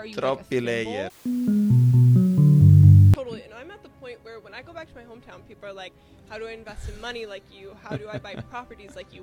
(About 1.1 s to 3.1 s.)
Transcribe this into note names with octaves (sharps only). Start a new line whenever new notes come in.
B3
G#3
B2
B2
F#3
D3
G2
G2